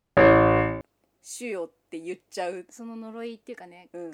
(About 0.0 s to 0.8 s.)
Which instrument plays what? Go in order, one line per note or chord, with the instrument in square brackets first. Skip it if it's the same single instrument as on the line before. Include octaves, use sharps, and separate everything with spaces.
[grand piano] A1